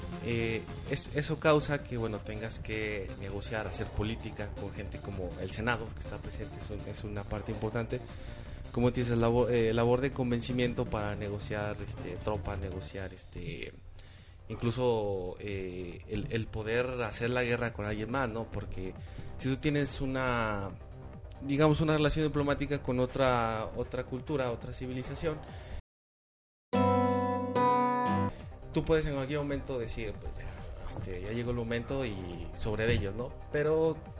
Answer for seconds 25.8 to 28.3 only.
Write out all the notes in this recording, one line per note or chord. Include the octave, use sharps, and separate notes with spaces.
G2 B3 C4 E5
C#3 B3
E2 G2 E3